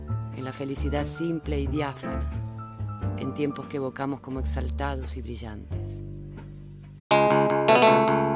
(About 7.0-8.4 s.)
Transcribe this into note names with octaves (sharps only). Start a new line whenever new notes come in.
C#2 G#3
C#2
C#2
B2 A3
B3
A3
C#2
C#2